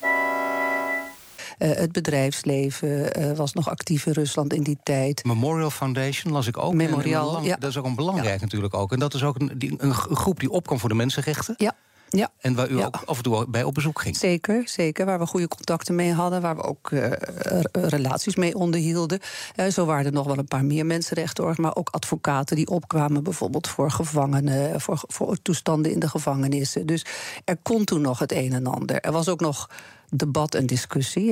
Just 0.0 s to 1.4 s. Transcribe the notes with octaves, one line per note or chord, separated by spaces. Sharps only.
B2 G3 C#4 E5 B5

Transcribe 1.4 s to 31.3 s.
het bedrijfsleven uh, was nog actief in Rusland in die tijd. Memorial Foundation las ik ook. Memorial, belang, ja. Dat is ook een belangrijk ja. natuurlijk ook. En dat is ook een, die, een groep die opkwam voor de mensenrechten. Ja. Ja. En waar u ja. ook af en toe bij op bezoek ging. Zeker, zeker. Waar we goede contacten mee hadden. Waar we ook uh, relaties mee onderhielden. Uh, zo waren er nog wel een paar meer mensenrechten. Maar ook advocaten die opkwamen bijvoorbeeld voor gevangenen. Voor, voor toestanden in de gevangenissen. Dus er kon toen nog het een en ander. Er was ook nog debat en discussie.